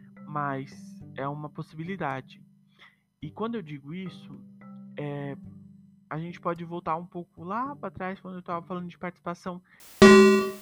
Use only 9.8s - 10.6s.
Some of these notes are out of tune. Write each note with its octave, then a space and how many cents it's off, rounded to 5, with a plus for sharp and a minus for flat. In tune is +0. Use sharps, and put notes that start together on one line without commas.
G#3 +0 G4 -35